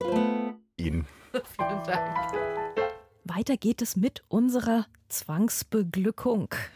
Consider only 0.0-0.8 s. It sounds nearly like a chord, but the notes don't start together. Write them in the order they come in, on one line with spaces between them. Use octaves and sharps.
B4 F4 C5 A3 B3